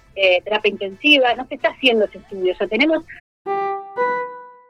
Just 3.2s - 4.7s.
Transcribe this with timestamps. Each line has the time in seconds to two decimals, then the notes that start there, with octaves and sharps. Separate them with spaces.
3.47 G4
3.97 B4